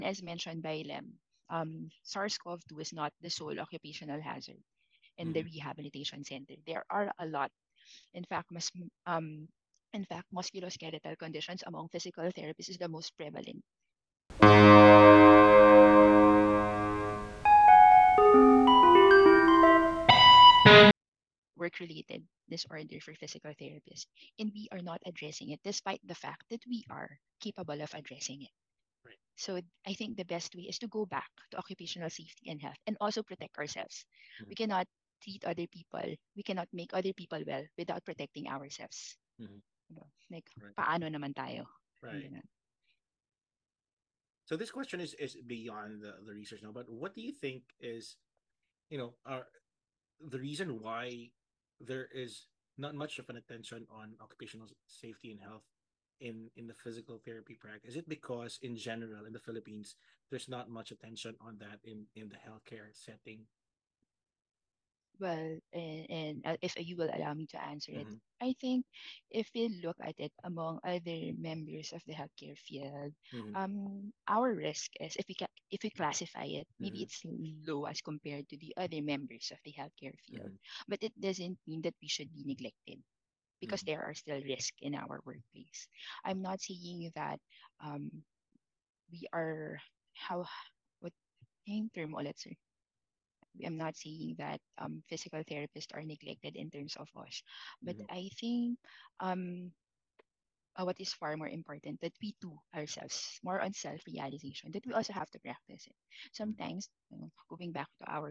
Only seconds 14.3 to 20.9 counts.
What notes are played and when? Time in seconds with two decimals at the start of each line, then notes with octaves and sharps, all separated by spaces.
14.42 G#2 D#4 C5
17.45 G#5
17.68 F#5
17.92 F#5
18.18 G#4
18.34 C4
18.67 B5
18.83 F4
18.95 G4
19.11 G6
19.26 E4
19.48 C6
19.63 E5
20.10 B5
20.67 G#3